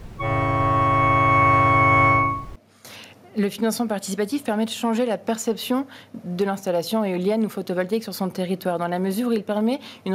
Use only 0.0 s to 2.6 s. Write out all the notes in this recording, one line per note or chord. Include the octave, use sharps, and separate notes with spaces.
F#2 A2 C#3 C#6